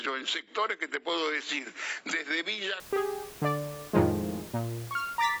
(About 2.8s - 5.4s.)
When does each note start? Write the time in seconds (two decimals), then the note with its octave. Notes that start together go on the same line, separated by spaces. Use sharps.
2.93 G4 G#4
3.42 D3 D5
3.93 F2 A2 D#3 F3 G#3
4.54 A#2
4.91 C#6 F6
5.18 A#5 D6 A6 B6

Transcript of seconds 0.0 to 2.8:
yo, en sectores que te puedo decir, desde Villa